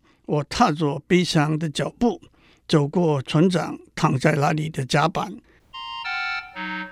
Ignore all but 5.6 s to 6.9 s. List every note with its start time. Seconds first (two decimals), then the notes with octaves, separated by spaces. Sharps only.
5.73 A#5 C6
6.04 F#5 G5 A5 E6 F6 A6
6.55 F#3 D#4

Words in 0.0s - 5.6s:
我踏着悲伤的脚步，走过船长躺在那里的甲板，